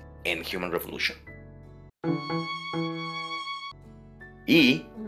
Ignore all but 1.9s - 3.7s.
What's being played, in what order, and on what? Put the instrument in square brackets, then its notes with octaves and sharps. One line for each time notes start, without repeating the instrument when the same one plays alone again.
[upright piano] E3
[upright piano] D3 [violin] C#6
[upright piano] E3
E3
[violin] C#6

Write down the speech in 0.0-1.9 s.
en Human Revolution.